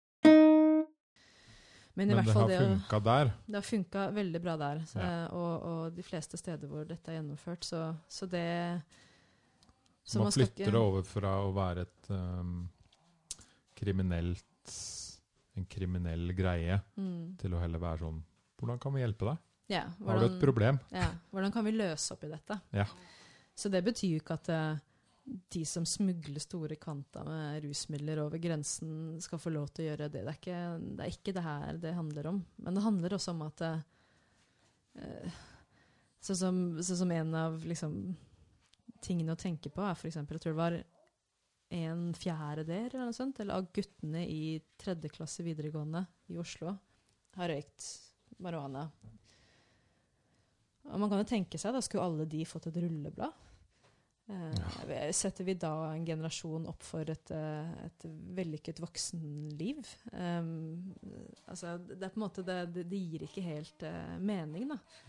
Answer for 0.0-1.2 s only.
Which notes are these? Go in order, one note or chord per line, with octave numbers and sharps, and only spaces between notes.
D#4